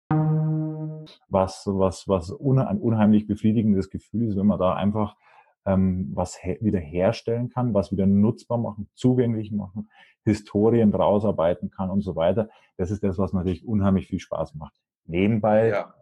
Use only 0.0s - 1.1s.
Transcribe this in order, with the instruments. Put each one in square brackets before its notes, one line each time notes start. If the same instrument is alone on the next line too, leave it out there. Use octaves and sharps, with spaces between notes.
[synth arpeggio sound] D#3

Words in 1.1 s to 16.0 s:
was, was, was ein unheimlich befriedigendes Gefühl ist, wenn man da einfach ähm, was wieder herstellen kann, was wieder nutzbar machen, zugänglich machen, Historien rausarbeiten kann und so weiter. Das ist das, was natürlich unheimlich viel Spaß macht. Nebenbei ja.